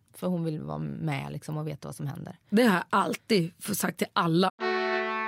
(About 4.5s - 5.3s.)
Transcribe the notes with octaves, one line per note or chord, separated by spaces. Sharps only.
A3 F#4